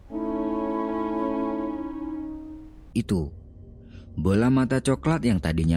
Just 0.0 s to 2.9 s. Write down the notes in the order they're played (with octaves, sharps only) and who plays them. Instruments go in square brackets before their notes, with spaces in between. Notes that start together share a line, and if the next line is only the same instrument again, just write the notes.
[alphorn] A3 [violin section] C#4 [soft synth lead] D#4 [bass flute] E4